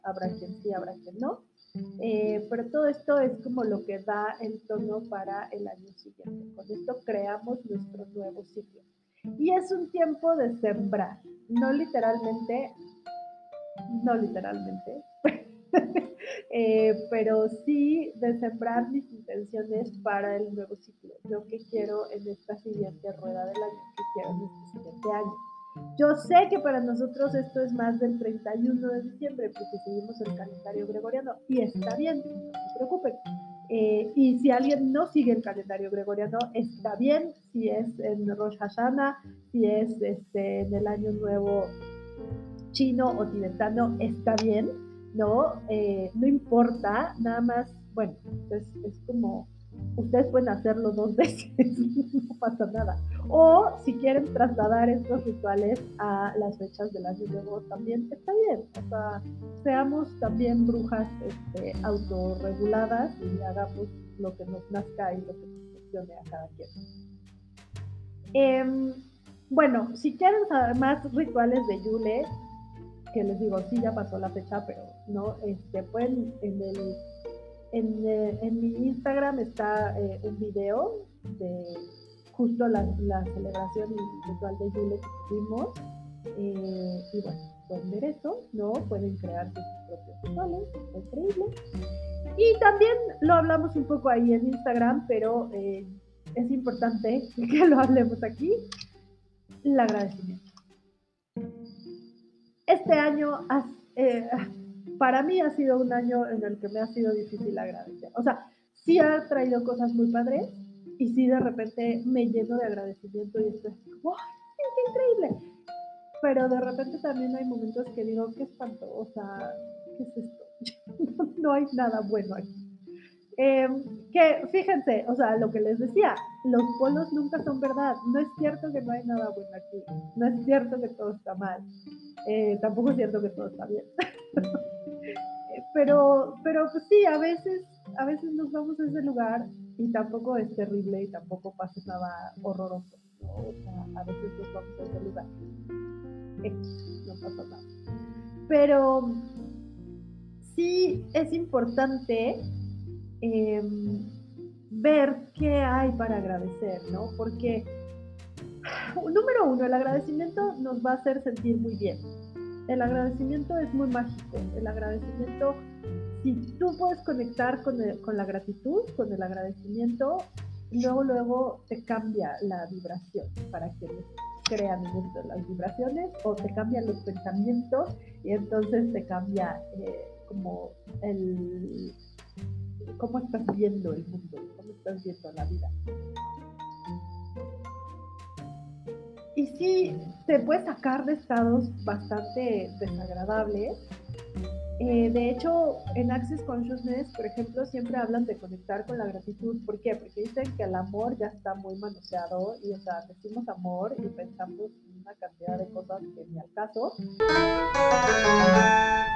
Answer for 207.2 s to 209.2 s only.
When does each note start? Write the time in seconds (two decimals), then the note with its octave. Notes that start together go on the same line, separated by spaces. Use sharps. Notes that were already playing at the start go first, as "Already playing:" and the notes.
Already playing: A4
207.29 D#4
207.35 E4
207.59 B4
207.75 C#4
207.91 B3
208.03 B3
208.07 A3 C#5
208.24 G#3
208.39 F#3
208.55 A3 A5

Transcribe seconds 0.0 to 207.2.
Habrá quien sí, habrá quien no. Eh, pero todo esto es como lo que da el tono para el año siguiente. Con esto creamos nuestro nuevo ciclo. Y es un tiempo de sembrar, no literalmente, no literalmente, Eh, pero sí de sembrar mis intenciones para el nuevo ciclo. Yo que quiero en esta siguiente rueda del año, que quiero en este siguiente año. Yo sé que para nosotros esto es más del 31 de diciembre, porque seguimos el calendario gregoriano, y está bien, no se preocupen. Eh, y si alguien no sigue el calendario gregoriano, está bien, si es en Rosh Hashanah, si es este, en el Año Nuevo chino o tibetano, está bien ¿no? Eh, no importa, nada más, bueno, es, es como, ustedes pueden hacerlo dos veces, no pasa nada. O si quieren trasladar estos rituales a las fechas del año nuevo, también está bien. O sea, seamos también brujas este, autorreguladas y hagamos lo que nos nazca y lo que nos funcione a cada quien. Em, bueno, si quieren saber más rituales de Yule, que les digo, sí, ya pasó la fecha, pero no, este, pueden, en, el, en, eh, en mi Instagram está eh, un video de justo la, la celebración y ritual de Yule que tuvimos. Eh, y bueno, pueden ver eso, ¿no? Pueden crear sus propios rituales, increíble. Y también lo hablamos un poco ahí en Instagram, pero es importante que lo hablemos aquí, el agradecimiento este año para mí ha sido un año en el que me ha sido difícil agradecer. O sea, sí ha traído cosas muy padres y sí de repente me lleno de agradecimiento y estoy ¡wow! ¡Qué increíble! Pero de repente también hay momentos que digo, qué espanto, o sea, ¿qué es esto? no hay nada bueno aquí. Em, que fíjense, o sea, lo que les decía, los polos nunca son verdad. No es cierto que no hay nada bueno aquí. No es cierto que todo está mal. Eh, tampoco es cierto que todo está bien. pero, pero pues sí, a veces, a veces nos vamos a ese lugar y tampoco es terrible y tampoco pasa nada horroroso. O sea, a veces nos vamos a ese lugar. no pasa nada. Pero sí es importante em, ver qué hay para agradecer, ¿no? Porque número uno, el agradecimiento nos va a hacer sentir muy bien. El agradecimiento es muy mágico. El agradecimiento, si tú puedes conectar con, la gratitud, con el agradecimiento, luego, luego te cambia la vibración para quien crean las vibraciones o te cambian los pensamientos y entonces te cambia eh, como el cómo estás viendo el mundo, cómo estás viendo la vida. Y sí, te puede sacar de estados bastante desagradables eh, de hecho, en Access Consciousness, por ejemplo, siempre hablan de conectar con la gratitud. ¿Por qué? Porque dicen que el amor ya está muy manoseado y, o sea, decimos amor y pensamos en una cantidad de cosas que ni al caso.